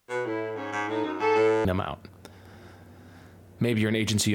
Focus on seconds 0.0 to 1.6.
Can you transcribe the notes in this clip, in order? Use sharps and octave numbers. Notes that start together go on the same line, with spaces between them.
B2
A2 E4
G#2 C#4
G#2
A2 D#4
F#2
G#2 A4
A2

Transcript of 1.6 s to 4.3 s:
them out. Maybe you're an agency